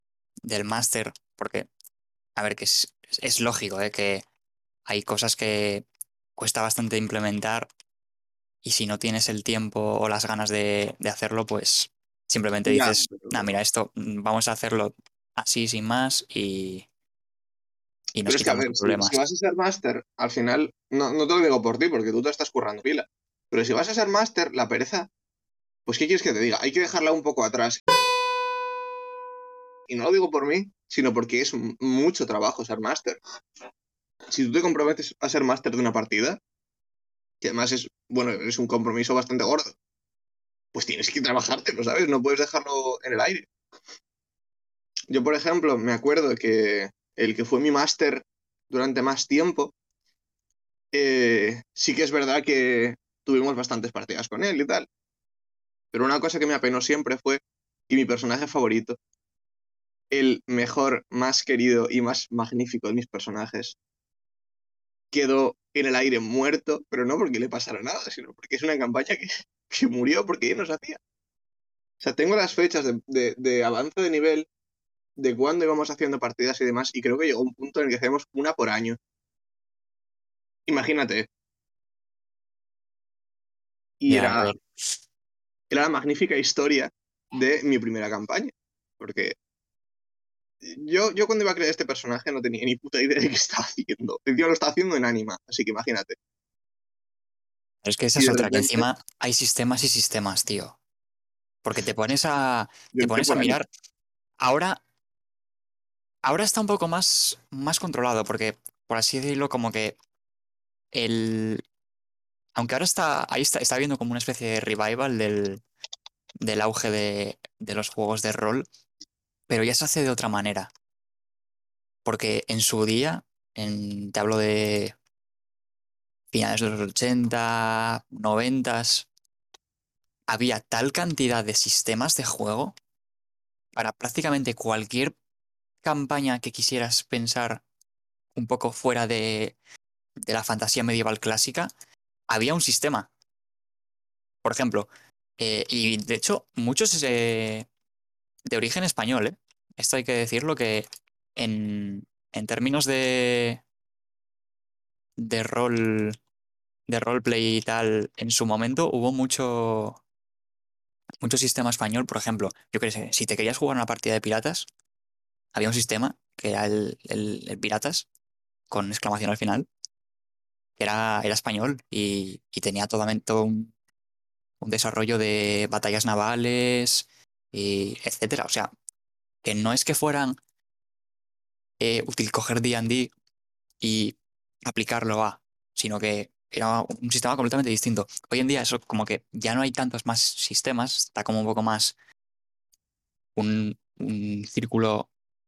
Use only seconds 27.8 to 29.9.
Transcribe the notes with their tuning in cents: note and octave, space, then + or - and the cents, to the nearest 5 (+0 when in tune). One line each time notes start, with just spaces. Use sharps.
B4 +15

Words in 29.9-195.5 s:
Y no lo digo por mí, sino porque es mucho trabajo ser máster. Si tú te comprometes a ser máster de una partida, que además es, bueno, es un compromiso bastante gordo, pues tienes que trabajártelo, ¿sabes? No puedes dejarlo en el aire. Yo, por ejemplo, me acuerdo que el que fue mi máster durante más tiempo, eh, sí que es verdad que tuvimos bastantes partidas con él y tal. Pero una cosa que me apenó siempre fue y mi personaje favorito, el mejor, más querido y más magnífico de mis personajes, quedó en el aire muerto, pero no porque le pasara nada, sino porque es una campaña que, que murió porque ya no se hacía. O sea, tengo las fechas de, de, avance de nivel, de cuándo íbamos haciendo partidas y demás, y creo que llegó un punto en el que hacemos una por año. Imagínate. Y era, era la magnífica historia de mi primera campaña. Porque yo, yo cuando iba a crear este personaje no tenía ni puta idea de qué estaba haciendo. El tío lo está haciendo en anima, así que imagínate. es que esa es otra, que encima hay sistemas y sistemas, tío. Porque te pones a. Te pones a mirar. Ahora. Ahora está un poco más, más controlado, porque, por así decirlo, como que el. Aunque ahora está. Ahí está, está viendo como una especie de revival del, del auge de, los juegos de rol, pero ya se hace de otra manera. Porque en su día, en, te hablo de finales de los 80, 90, había tal cantidad de sistemas de juego para prácticamente cualquier campaña que quisieras pensar un poco fuera de, de la fantasía medieval clásica, había un sistema. Por ejemplo, eh, y de hecho, muchos de origen español, ¿eh? Esto hay que decirlo que en, en términos de, de rol, de roleplay y tal, en su momento hubo mucho, mucho sistema español. Por ejemplo, yo qué sé, si te querías jugar una partida de piratas, había un sistema que era el, el, piratas, con exclamación al final, que era, era español y, y tenía todo, todo un, un desarrollo de batallas navales, y etcétera. O sea, que no es que fueran eh, útil coger D&D y aplicarlo a, sino que era un sistema completamente distinto. Hoy en día eso como que ya no hay tantos más sistemas, está como un poco más un, un círculo